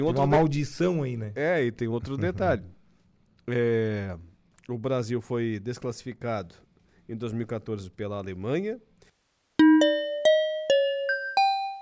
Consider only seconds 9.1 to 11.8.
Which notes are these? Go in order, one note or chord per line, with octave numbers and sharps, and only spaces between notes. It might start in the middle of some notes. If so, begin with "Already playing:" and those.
D#4
D5
D#5
C#5
G6
G5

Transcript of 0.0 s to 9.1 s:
outro uma de- maldição aí, né? É, e tem outro detalhe. É, o Brasil foi desclassificado em 2014 pela Alemanha,